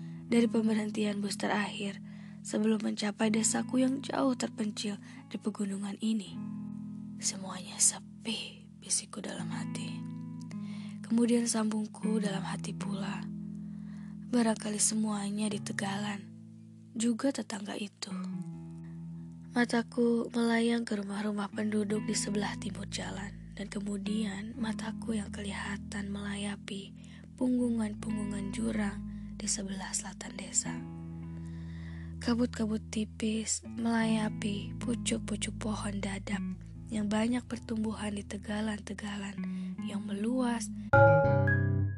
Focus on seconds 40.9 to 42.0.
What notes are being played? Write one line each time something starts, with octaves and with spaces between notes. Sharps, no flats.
A2 C3 C#5 G#5 F6
D#3
G2 C3
G#6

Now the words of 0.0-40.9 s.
dari pemberhentian bus terakhir sebelum mencapai desaku yang jauh terpencil di pegunungan ini. Semuanya sepi, bisikku dalam hati. Kemudian sambungku dalam hati pula. Barangkali semuanya di Tegalan, juga tetangga itu. Mataku melayang ke rumah-rumah penduduk di sebelah timur jalan, dan kemudian mataku yang kelihatan melayapi punggungan-punggungan jurang di sebelah selatan desa. Kabut-kabut tipis melayapi pucuk-pucuk pohon dadap yang banyak pertumbuhan di tegalan-tegalan yang meluas